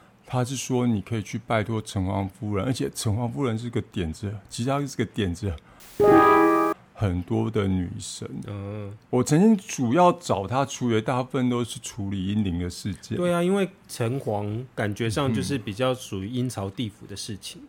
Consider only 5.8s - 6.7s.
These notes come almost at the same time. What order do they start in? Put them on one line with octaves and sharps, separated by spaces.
G#4 D#5 G4 E4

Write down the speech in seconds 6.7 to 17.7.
很多的女神，嗯，我曾经主要找她处理，大部分都是处理阴灵的事件。对啊，因为城隍感觉上就是比较属于阴曹地府的事情。